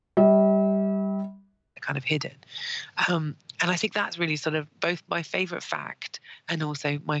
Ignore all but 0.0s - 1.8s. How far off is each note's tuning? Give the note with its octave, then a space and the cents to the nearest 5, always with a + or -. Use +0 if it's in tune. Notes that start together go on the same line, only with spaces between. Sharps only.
G3 +0 E5 -40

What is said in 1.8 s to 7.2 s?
are kind of hidden. Um, and I think that's really sort of both my favorite fact and also my